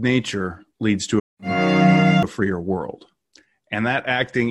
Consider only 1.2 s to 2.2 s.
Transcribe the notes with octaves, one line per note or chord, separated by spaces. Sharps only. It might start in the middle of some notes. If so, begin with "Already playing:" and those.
F#2 D#3 F#3 F5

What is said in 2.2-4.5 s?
a freer world. And that acting